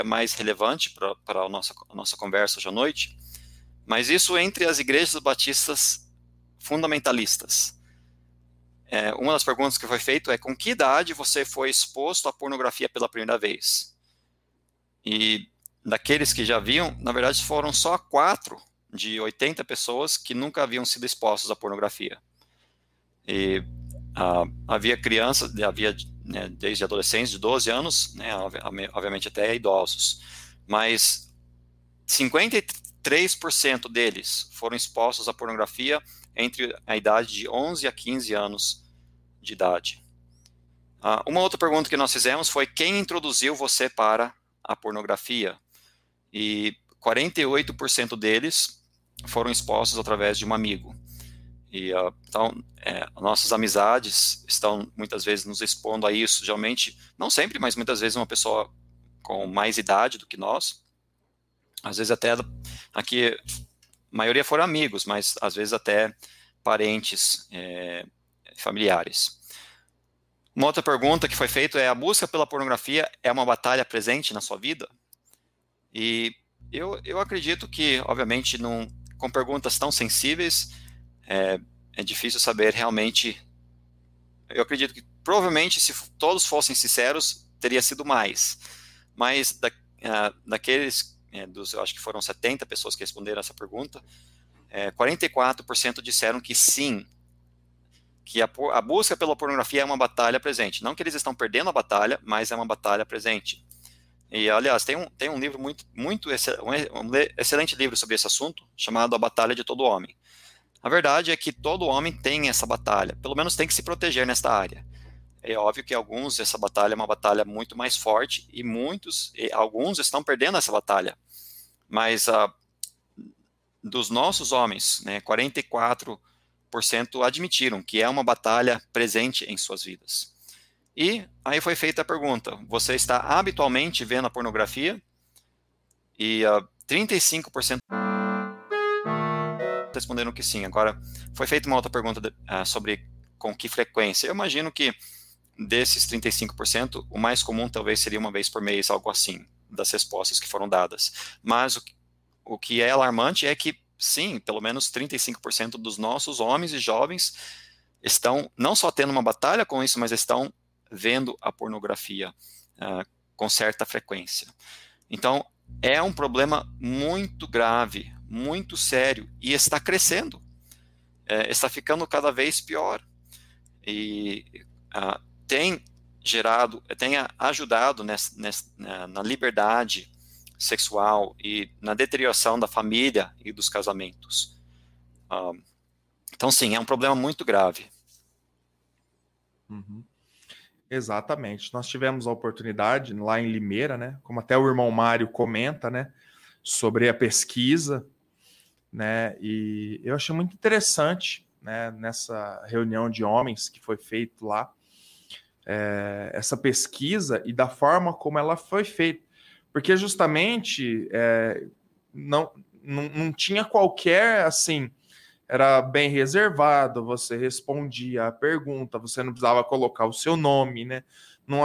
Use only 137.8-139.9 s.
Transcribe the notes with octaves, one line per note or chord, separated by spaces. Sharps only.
A2 G3 A#3 C4 D4
G#4
A#2 D#3 A3
F#3 B4 D#5 E5